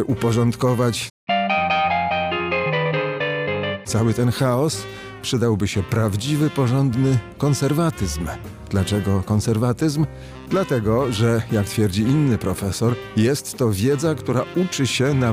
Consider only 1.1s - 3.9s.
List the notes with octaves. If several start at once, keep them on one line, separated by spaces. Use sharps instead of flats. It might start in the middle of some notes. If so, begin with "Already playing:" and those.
G3 D5 F5
D#5 G5
F2
D#5 G5
F2
F5 G#5
F2 D#5 G5
F4 G#4
F2
G#4 C5
D#3
B4 D5
D5
D3 G#4 C5
D3 B4 D5
G2 G#4 C5
D5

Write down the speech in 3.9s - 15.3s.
cały ten chaos, przydałby się prawdziwy, porządny konserwatyzm. Dlaczego konserwatyzm? Dlatego, że, jak twierdzi inny profesor, jest to wiedza, która uczy się na